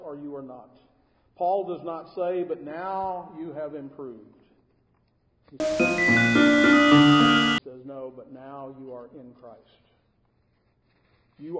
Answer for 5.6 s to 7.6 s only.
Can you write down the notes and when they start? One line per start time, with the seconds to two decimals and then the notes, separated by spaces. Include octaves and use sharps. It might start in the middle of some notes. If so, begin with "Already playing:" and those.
Already playing: D#4
5.80 F3 D#7
5.98 B6
6.08 A#2
6.17 F#6
6.35 D4 F6
6.64 D4 F6
6.73 D#6
6.91 D3 D6
7.10 D#6
7.20 A#3
7.29 F6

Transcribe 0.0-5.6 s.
or you are not. Paul does not say, but now you have improved. He